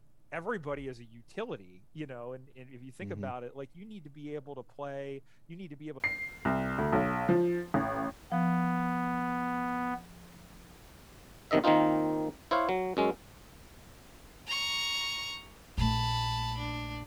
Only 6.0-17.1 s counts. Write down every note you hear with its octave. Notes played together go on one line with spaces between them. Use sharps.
C7
C2
D2
B1
F3
A1
F3 B3
B1 C3 D#3 D#5 E5
D#3 A#3 C4 D#4 F4
E4 C5 C#5 F5
F#3
F#2 G#3 C#4
A#5 C#6
A#1 A3 A5 B5
D4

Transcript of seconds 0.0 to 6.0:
everybody is a utility you know and, and if you think Mhm. about it like you need to be able to play you need to be able